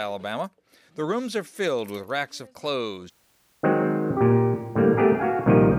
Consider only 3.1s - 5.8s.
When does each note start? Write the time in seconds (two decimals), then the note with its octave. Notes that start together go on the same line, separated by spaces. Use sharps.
3.63 D#3 F#3 G#3 C4
4.17 A#2 G4
4.75 A2 D3 G3 A#3
4.97 A3 B3 G4 G#4 A#4
5.20 F#4 F5 G#5
5.46 C2 A#2 D#3 F3 G4 D#5